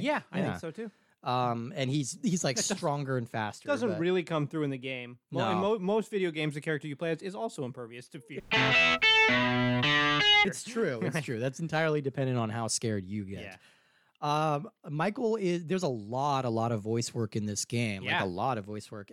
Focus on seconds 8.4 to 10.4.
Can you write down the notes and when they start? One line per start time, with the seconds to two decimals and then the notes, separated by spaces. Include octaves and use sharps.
8.53 C3 A3
8.71 B3 E5
9.03 A4
9.28 B2
9.84 D3
10.21 G#4